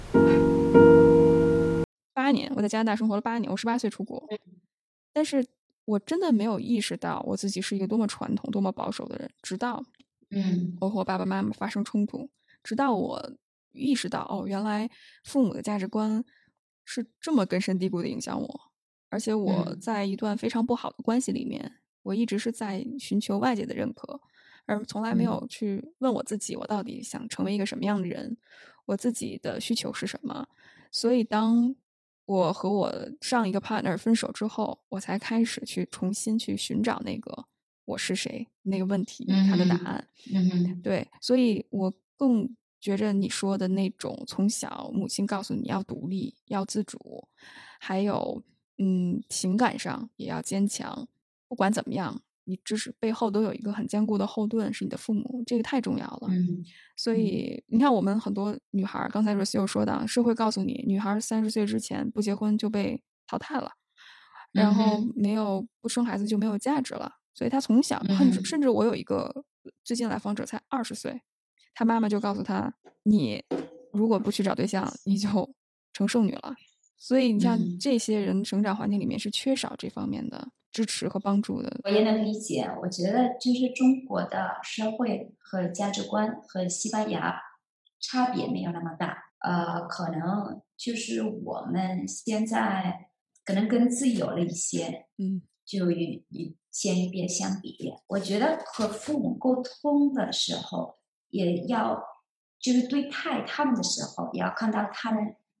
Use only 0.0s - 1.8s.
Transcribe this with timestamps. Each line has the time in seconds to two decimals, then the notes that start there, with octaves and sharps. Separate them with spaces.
0.14 F#2 E3 A#3 A#4
0.74 F#2 E3 A#3 A#4